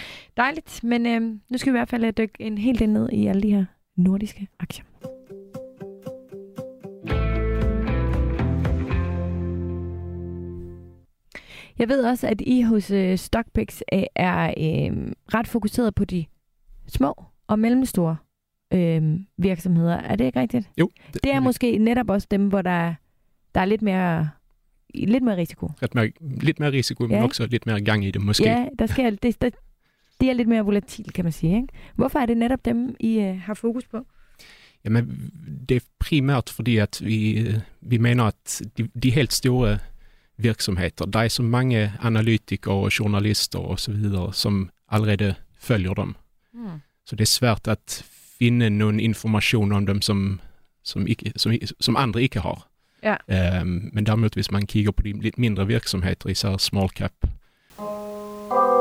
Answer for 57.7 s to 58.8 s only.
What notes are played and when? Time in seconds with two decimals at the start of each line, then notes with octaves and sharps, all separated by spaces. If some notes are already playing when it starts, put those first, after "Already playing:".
57.78 G#3
58.50 B3 G4 C5